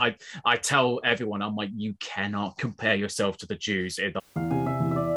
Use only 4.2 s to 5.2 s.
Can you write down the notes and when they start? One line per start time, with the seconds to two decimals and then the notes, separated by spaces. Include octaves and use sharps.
4.36 E2 F5
4.51 C3 G#5
4.66 C3 E5
4.80 E2
4.91 D5 E5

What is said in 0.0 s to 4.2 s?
I, I tell everyone, I'm like, you cannot compare yourself to the Jews in the